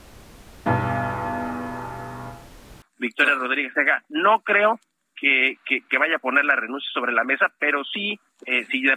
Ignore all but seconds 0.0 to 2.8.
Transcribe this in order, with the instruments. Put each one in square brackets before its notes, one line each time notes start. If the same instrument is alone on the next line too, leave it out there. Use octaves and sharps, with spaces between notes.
[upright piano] B1 E2 G2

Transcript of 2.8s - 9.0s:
Victoria Rodríguez Sega. No creo que, que, vaya a poner la renuncia sobre la mesa, pero sí, eh, si de